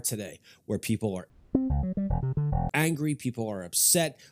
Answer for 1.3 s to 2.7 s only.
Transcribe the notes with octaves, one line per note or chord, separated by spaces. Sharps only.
C4
C#2
F#3
G3
E1
C3
D3
E1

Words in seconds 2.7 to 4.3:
angry, people are upset.